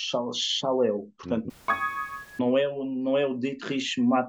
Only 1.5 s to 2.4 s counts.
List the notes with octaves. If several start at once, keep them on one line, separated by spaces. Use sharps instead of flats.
C#6 D#6 G#6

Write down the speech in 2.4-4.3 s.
não, é o, não é o Dietrich